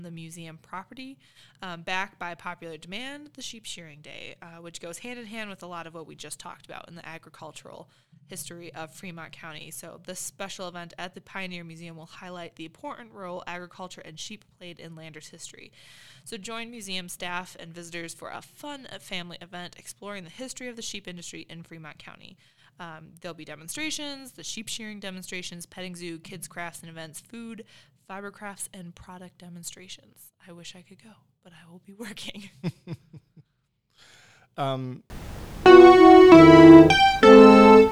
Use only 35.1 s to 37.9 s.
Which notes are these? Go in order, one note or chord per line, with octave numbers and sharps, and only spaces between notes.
B2 F4 F#4
E4
F2 D#3 E4
G5
G#3 C4 A4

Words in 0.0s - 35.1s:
the museum property. Um, backed by popular demand, the sheep shearing day, uh, which goes hand in hand with a lot of what we just talked about in the agricultural history of Fremont County. So, this special event at the Pioneer Museum will highlight the important role agriculture and sheep played in Landers history. So, join museum staff and visitors for a fun family event exploring the history of the sheep industry in Fremont County. Um, there'll be demonstrations, the sheep shearing demonstrations, petting zoo, kids crafts and events, food, fiber crafts, and product demonstrations. I wish I could go, but I will be working. um,